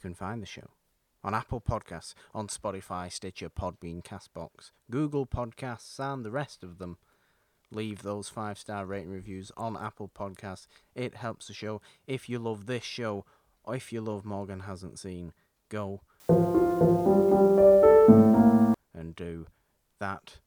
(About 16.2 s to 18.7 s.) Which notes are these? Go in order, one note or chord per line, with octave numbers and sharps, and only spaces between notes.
F3
F4
F3
G3
G3
D5
A4
A2
A#3